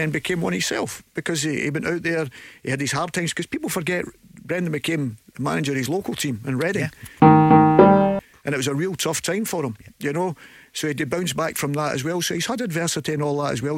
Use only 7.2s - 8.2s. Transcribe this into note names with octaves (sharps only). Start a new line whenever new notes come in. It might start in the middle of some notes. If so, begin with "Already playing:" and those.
D#3
D#3
G3